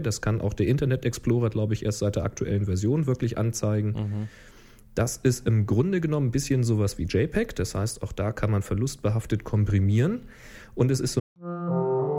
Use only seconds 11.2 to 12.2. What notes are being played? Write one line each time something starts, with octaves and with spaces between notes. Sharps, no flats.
F3
C3
D3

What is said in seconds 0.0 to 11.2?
das kann auch der Internet Explorer, glaube ich, erst seit der aktuellen Version wirklich anzeigen. Das ist im Grunde genommen ein bisschen sowas wie JPEG, das heißt, auch da kann man verlustbehaftet komprimieren. Und es ist so